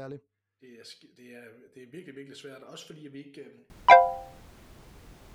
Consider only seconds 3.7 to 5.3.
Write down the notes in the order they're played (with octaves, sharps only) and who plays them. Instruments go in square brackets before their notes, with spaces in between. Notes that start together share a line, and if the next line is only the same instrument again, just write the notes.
[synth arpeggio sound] C5 F5 G5 B5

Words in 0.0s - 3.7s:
ærlig. Det er, det, er, det er virkelig, virkelig svært. Også fordi vi ikke øh,